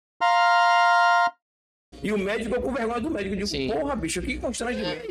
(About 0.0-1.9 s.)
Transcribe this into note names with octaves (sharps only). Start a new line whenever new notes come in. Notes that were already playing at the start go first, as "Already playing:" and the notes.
F5 A#5 C6 F6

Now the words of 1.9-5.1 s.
E o médico, eu com vergonha do médico. Eu digo, Sim. porra, bicho, que constrangimento.